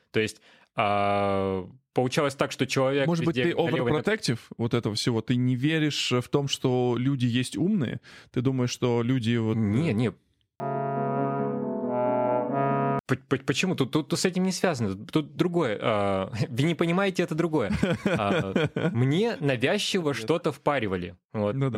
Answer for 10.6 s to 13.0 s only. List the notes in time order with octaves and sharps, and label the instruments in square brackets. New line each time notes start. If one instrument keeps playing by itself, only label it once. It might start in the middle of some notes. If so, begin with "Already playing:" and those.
Already playing: [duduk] C#3 [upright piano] F#3 A3
[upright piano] F#3 A3
G#3 B3
A3 C#4
G#3 B3
G#3
F#3 A3
[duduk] B2 [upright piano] G#3 B3
[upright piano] A3 C#4
B3 D4
[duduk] C#3 [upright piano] A3 C#4
[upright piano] G#3 B3